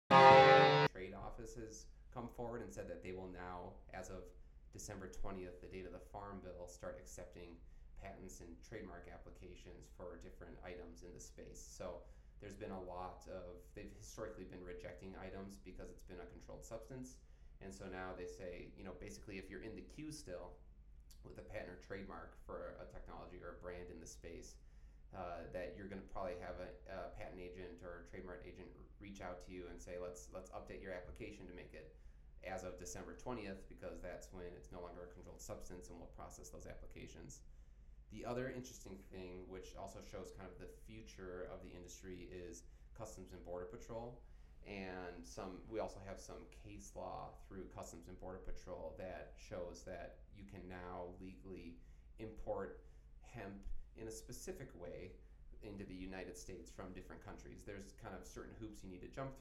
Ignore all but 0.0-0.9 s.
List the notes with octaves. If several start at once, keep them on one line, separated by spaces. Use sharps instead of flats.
C3 F3
D3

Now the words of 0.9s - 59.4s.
Trade Office has come forward and said that they will now, as of December 20th, the date of the Farm Bill, start accepting patents and trademark applications for different items in the space. So there's been a lot of, they've historically been rejecting items because it's been a controlled substance. And so now they say, you know, basically if you're in the queue still with a patent or trademark for a technology or a brand in the space, uh, that you're going to probably have a, a patent agent or a trademark agent reach out to you and say, let's let's update your application to make it as of December 20th because that's when it's no longer a controlled substance and we'll process those applications. The other interesting thing, which also shows kind of the future of the industry, is Customs and Border Patrol. And some, we also have some case law through Customs and Border Patrol that shows that you can now legally import hemp in a specific way into the United States from different countries. There's kind of certain hoops you need to jump